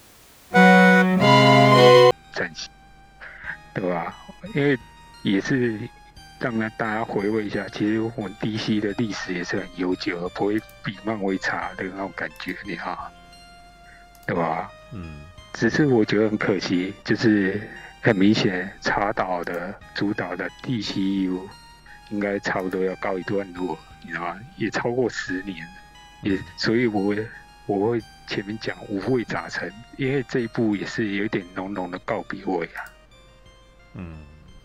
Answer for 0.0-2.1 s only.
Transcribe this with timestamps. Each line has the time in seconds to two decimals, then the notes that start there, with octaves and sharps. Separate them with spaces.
0.55 F#3 B4 F#5
1.20 C3 G#3 F5 B5
1.71 F#4 B4 C6